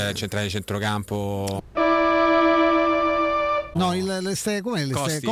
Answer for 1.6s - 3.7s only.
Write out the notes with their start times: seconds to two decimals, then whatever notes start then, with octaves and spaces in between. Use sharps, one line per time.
1.77 E4 D5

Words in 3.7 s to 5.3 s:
No, il, l'esterno, com'è l'esterno?